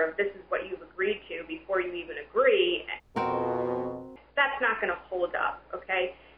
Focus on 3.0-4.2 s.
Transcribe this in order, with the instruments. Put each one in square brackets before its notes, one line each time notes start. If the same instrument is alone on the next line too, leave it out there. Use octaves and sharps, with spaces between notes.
[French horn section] F2 B2 [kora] C4 F#4 A#4